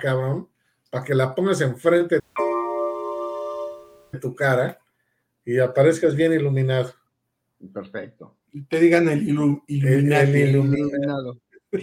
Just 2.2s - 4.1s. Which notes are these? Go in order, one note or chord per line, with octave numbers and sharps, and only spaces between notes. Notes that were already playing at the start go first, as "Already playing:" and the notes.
F4 G#4 D5 A#5 C6 D6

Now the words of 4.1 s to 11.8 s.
de tu cara y aparezcas bien iluminado. Perfecto. y te digan el ilu- Illuminati. el Iluminado.